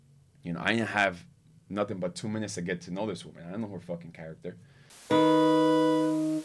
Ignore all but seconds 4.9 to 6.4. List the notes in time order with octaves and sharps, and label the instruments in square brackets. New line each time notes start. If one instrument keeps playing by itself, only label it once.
[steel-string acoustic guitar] D#3 [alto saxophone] B4